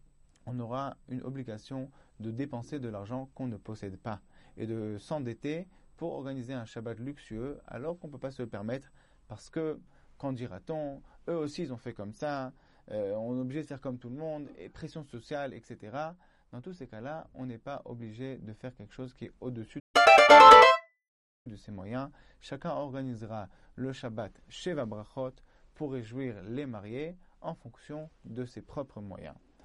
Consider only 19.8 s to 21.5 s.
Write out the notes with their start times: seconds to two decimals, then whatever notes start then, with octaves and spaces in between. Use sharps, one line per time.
19.96 D5 F5
20.07 E5 G5
20.18 D5 F5
20.29 A3 D4 A4 D5 F5
20.40 C5 E5
20.51 B4 D5
20.62 C5 E5